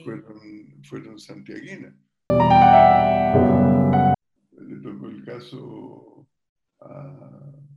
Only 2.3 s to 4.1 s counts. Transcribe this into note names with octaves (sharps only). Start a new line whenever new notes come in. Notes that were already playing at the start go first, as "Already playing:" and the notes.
Already playing: E2 B2 G3 D5
A#5
G5
F#5
E5
F#2 C#3 G3 B3
F#5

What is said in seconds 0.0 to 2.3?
Fueron, fueron santiaguinas.